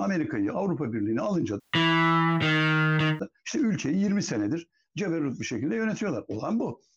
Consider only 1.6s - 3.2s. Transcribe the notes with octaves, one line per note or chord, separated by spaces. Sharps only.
E3
D#3
D#3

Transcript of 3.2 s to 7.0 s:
da işte ülkeyi 20 senedir ceberrut bir şekilde yönetiyorlar. Olan bu.